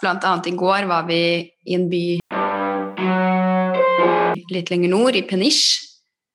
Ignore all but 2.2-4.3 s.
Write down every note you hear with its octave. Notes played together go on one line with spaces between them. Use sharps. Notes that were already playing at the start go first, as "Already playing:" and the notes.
G2
F#3
C5
F3 G#4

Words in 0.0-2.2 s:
Blant annet i går var vi i en by